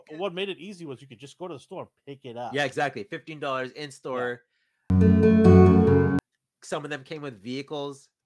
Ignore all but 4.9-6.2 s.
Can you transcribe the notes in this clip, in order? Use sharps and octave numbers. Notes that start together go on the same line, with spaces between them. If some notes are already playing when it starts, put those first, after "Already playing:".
Already playing: F#2
A3
A3
F#2 F#4
F#2
C#3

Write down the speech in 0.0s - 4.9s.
no. What made it easy was you could just go to the store and pick it up. Yeah, exactly. Fifteen dollars in store.